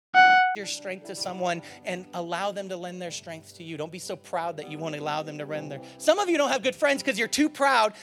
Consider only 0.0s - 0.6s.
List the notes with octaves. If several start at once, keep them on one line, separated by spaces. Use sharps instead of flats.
F#5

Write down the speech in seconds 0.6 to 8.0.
your strength to someone and allow them to lend their strength to you. Don't be so proud that you won't allow them to lend their. Some of you don't have good friends because you're too proud